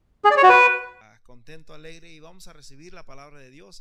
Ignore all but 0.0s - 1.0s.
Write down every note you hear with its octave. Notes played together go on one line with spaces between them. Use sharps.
G#4
D5
C#5
F#4
B4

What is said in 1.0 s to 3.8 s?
contento, alegre y vamos a recibir la palabra de Dios.